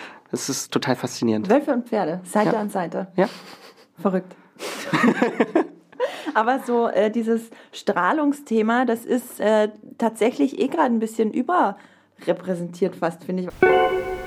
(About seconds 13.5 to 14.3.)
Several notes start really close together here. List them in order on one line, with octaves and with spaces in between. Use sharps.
F#4 A4 C5 F#5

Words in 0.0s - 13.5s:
das ist total faszinierend. Wölfe und Pferde, Seite ja. an Seite. Ja. Verrückt. Aber so äh, dieses Strahlungsthema, das ist äh, tatsächlich eh gerade ein bisschen überrepräsentiert fast, finde ich.